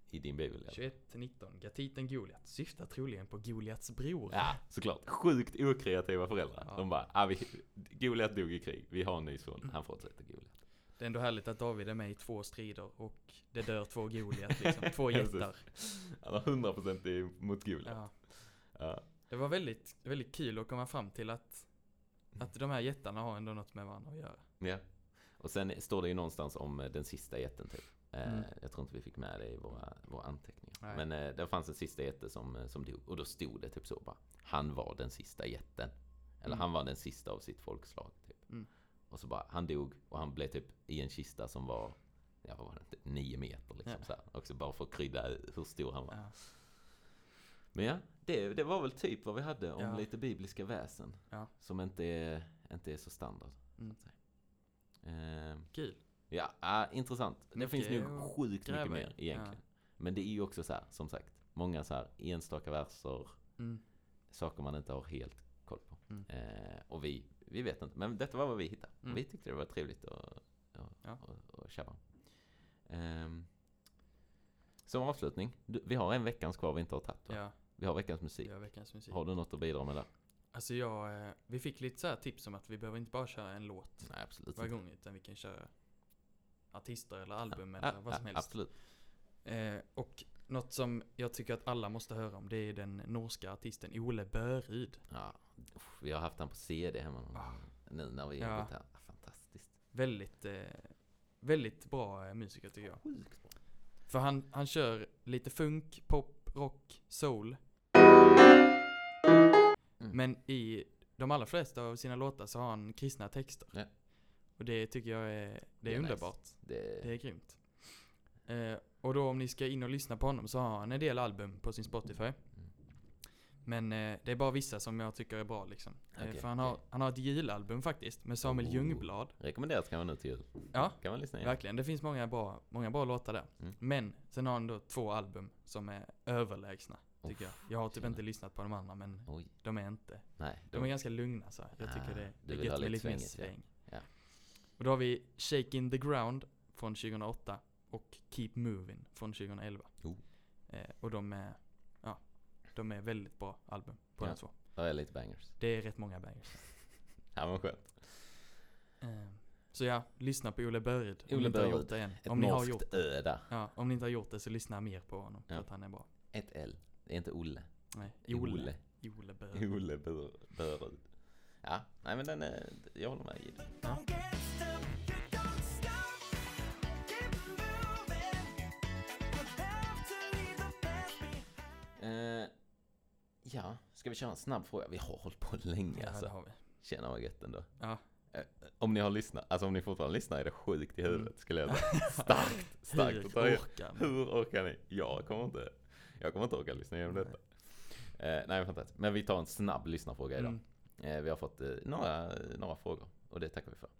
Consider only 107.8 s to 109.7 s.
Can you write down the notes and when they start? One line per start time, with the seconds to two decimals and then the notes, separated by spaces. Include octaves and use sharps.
107.95 E2 G3 F#4 B4 D#5 D#7
108.37 C4 D4 F#4
108.50 F5
109.24 E3 D#4
109.53 G#4